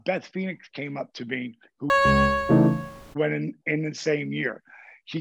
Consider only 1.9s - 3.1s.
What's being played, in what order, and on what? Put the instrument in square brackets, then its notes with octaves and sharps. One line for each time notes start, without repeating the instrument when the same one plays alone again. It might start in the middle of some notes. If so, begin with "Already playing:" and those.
Already playing: [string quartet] C#5
[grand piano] C#2
C#3 E3 A3 D#4